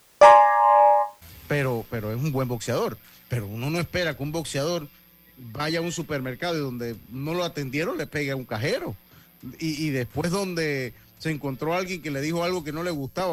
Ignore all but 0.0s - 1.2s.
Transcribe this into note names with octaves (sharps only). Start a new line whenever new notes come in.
D5 G#5 A#5 C6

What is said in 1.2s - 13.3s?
pero, pero es un buen boxeador. Pero uno no espera que un boxeador vaya a un supermercado y donde no lo atendieron le pegue a un cajero. Y, y después donde se encontró alguien que le dijo algo que no le gustaba